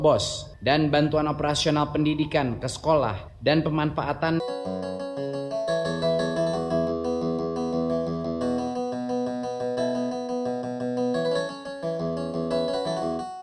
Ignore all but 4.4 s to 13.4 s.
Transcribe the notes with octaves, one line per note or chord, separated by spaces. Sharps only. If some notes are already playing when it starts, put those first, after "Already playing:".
Already playing: F#4 B4
C#4
F#2
C#4
C#4
C#3
C#4
A3
E3 A4 C#5
E2 A4 C#5
E3 B4 E5
E2 A4 C#5
E2 E4 A4
A4
E2 F#4
E2 E4
E2
B3
E2
E2
B3
E2
E3
E2
E2
B2 F#4
B3
B3
B2
B3
B2
B3
B2
B2 E4 A4
B3
B3
B3
B2
B2
B2
B3
E3 C#5
B4
C#4 A4 C#5
C#4
C#4
E3
E2
C#4
E2
C#4 B4 E5
C#4
F#4 B4
E3 A4
F#4
E2
F#4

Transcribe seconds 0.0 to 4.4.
BOS dan bantuan operasional pendidikan ke sekolah dan pemanfaatan